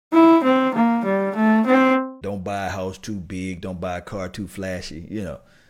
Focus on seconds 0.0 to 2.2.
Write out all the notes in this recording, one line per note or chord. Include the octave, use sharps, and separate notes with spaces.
E4
C4
A#3
G3
A3
C4